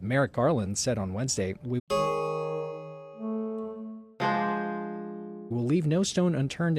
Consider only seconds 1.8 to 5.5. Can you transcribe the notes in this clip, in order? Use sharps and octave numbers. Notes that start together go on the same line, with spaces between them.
D#3 G#4 C#5
A3
F3 G#3 D4 C5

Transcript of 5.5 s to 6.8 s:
will leave no stone unturned